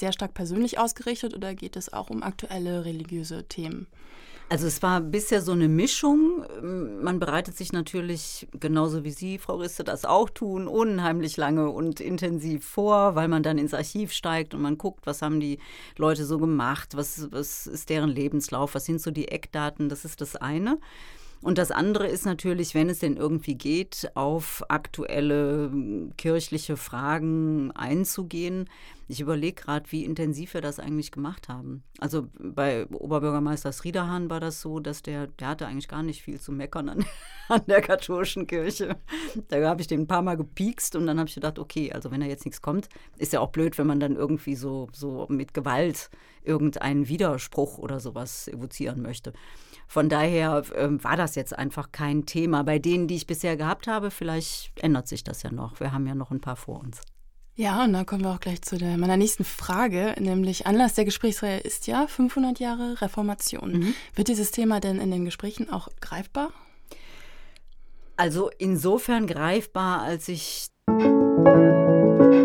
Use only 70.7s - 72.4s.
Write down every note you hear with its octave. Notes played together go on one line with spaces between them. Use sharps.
A3 A4
C#4
C#4
E3
C#5
E3 B4
E3
E3
A3
C#4 B4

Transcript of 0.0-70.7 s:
sehr stark persönlich ausgerichtet oder geht es auch um aktuelle religiöse Themen? Also es war bisher so eine Mischung. Man bereitet sich natürlich, genauso wie Sie, Frau Risse, das auch tun, unheimlich lange und intensiv vor, weil man dann ins Archiv steigt und man guckt, was haben die Leute so gemacht, was, was ist deren Lebenslauf, was sind so die Eckdaten, das ist das eine. Und das andere ist natürlich, wenn es denn irgendwie geht, auf aktuelle hm, kirchliche Fragen einzugehen. Ich überlege gerade, wie intensiv wir das eigentlich gemacht haben. Also bei Oberbürgermeister Sridahan war das so, dass der, der hatte eigentlich gar nicht viel zu meckern an, an der katholischen Kirche. Da habe ich den ein paar Mal gepiekst und dann habe ich gedacht, okay, also wenn da jetzt nichts kommt, ist ja auch blöd, wenn man dann irgendwie so, so mit Gewalt irgendeinen Widerspruch oder sowas evozieren möchte. Von daher äh, war das jetzt einfach kein Thema. Bei denen, die ich bisher gehabt habe, vielleicht ändert sich das ja noch. Wir haben ja noch ein paar vor uns. Ja, und dann kommen wir auch gleich zu der, meiner nächsten Frage, nämlich Anlass der Gesprächsreihe ist ja 500 Jahre Reformation. Mhm. Wird dieses Thema denn in den Gesprächen auch greifbar? Also insofern greifbar, als ich